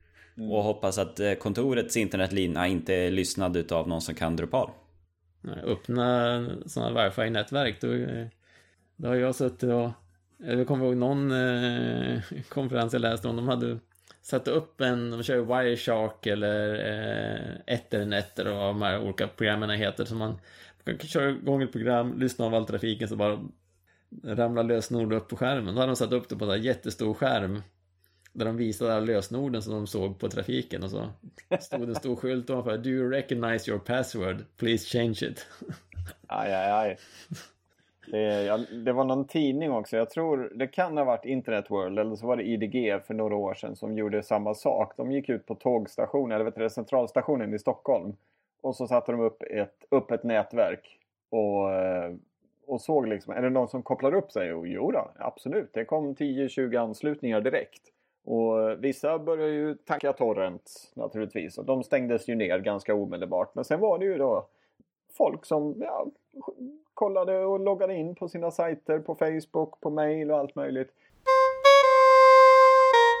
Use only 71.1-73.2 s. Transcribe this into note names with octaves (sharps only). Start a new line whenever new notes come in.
C5
C#5
C5
A#4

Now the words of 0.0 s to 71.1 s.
Mm. Och hoppas att eh, kontorets internetlina inte är lyssnad utav någon som kan Drupal. Öppna sådana wifi-nätverk, då, då har jag suttit och jag kommer ihåg någon eh, konferens jag läste om, de hade Satte upp en, de kör Wireshark eller eh, Ethernet eller vad de här olika programmen heter. Så man kan köra igång ett program, lyssna av all trafiken så bara ramlar lösenord upp på skärmen. Då hade de satt upp det på en jättestor skärm. Där de visade alla lösenorden som de såg på trafiken och så stod en stor skylt ovanför. Do you recognize your password? Please change it. Aj, aj, aj. Det, ja, det, var någon tidning också. Jag tror det kan ha varit Internet World eller så var det IDG för några år sedan som gjorde samma sak. De gick ut på tågstationen, eller vet du, centralstationen i Stockholm. Och så satte de upp ett, upp ett nätverk. Och, eh, och såg liksom, är det någon som kopplar upp sig? Och, jo då, absolut. Det kom 10-20 anslutningar direkt. Och vissa började ju tanka torrent naturligtvis. Och de stängdes ju ner ganska omedelbart. Men sen var det ju då folk som ja, kollade och loggade in på sina sajter på Facebook, på mail och allt möjligt.